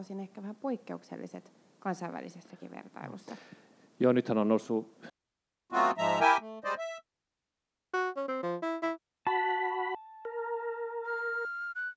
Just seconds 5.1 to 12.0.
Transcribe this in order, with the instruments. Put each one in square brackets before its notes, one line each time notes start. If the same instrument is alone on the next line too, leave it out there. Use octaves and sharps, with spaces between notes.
[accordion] F#3 A3 B3 C4 F4 F#4
G#2 F3 G#3 E5 A#5
E4 G4 A#4 E5 G5 G#5
A3
G3 G#3 C5 D5 D#5
E5
[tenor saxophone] F#4
C#4
C4
F3
E4
E4
[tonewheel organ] F#4 B5 [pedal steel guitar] A5
[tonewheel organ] A#4
[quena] F6
F#6